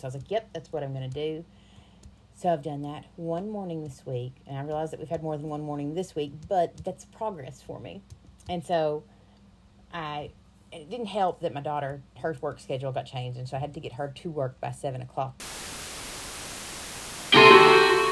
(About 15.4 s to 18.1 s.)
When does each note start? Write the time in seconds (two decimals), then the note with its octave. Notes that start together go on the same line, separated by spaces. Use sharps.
17.34 G4 A4 A#5 C6
17.50 F#4 G4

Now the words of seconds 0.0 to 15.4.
So I was like, "Yep, that's what I'm going to do." So I've done that one morning this week, and I realize that we've had more than one morning this week, but that's progress for me. And so I it didn't help that my daughter her work schedule got changed, and so I had to get her to work by seven o'clock.